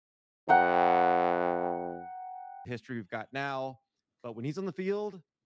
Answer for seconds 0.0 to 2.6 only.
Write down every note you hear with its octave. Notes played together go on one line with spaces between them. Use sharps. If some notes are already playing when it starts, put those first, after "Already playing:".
F2 F#5 G5 A#5